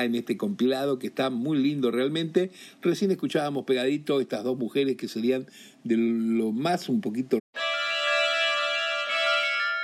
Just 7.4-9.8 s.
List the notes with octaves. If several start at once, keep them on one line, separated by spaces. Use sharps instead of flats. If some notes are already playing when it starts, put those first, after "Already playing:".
D5 E5 G#6
F6
F7
G#6
F6
F7
F6
F7
F6
D5 E5 C#7
F6
C#7
A6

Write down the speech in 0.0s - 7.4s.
en este compilado, que está muy lindo realmente. Recién escuchábamos pegadito estas dos mujeres que serían de lo más un poquito